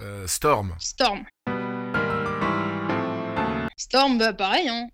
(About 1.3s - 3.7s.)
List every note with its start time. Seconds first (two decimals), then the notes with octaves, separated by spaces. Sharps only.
1.47 B2 G3 B3
1.94 G#2 D#3 G3 A#3 F6
2.10 E6
2.26 D6
2.41 G#2 E3 G3 C#6
2.89 A2 F3 A3 C4
3.36 D#2 C#3 F#3 A3 A5